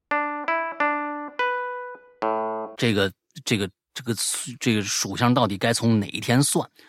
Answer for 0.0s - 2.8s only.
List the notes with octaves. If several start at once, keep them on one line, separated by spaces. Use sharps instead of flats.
D4
E4
D4
B4
A2